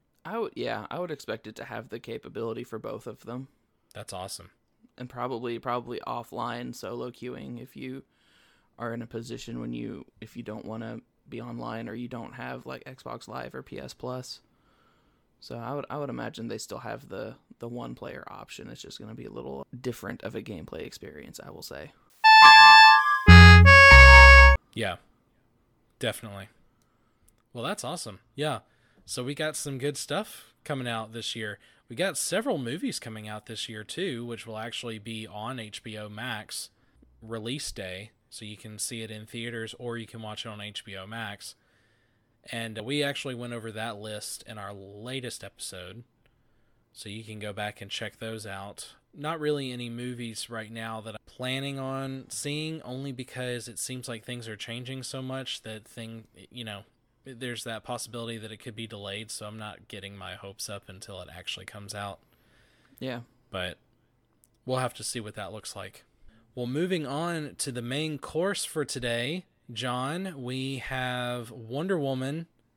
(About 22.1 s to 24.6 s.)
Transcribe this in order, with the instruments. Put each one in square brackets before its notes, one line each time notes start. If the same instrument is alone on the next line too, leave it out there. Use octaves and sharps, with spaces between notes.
[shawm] A5
[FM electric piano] C6 D6 G#6
[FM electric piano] F2 [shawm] G#4
[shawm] C#5
[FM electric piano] C2 A#5 C#7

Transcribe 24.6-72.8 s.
Yeah, definitely. Well, that's awesome. Yeah. So we got some good stuff coming out this year. We got several movies coming out this year too, which will actually be on HBO Max release day. So you can see it in theaters or you can watch it on HBO Max. And we actually went over that list in our latest episode. So you can go back and check those out. Not really any movies right now that I'm planning on seeing, only because it seems like things are changing so much that thing, you know, there's that possibility that it could be delayed. So I'm not getting my hopes up until it actually comes out. Yeah. But we'll have to see what that looks like. Well, moving on to the main course for today, John, we have Wonder Woman